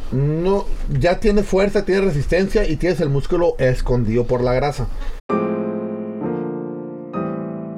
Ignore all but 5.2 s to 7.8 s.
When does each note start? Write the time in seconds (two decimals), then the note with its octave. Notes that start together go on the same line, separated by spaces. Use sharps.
5.29 A2 F3 G#3 C4 D6
6.21 D3 F3 A#3
7.13 A2 E3 G3 C4 D#6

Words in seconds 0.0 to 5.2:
No, ya tienes fuerza, tienes resistencia y tienes el músculo escondido por la grasa.